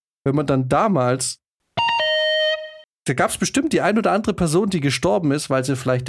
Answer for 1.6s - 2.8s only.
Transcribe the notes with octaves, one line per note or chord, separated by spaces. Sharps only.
A#5
A#5
D#5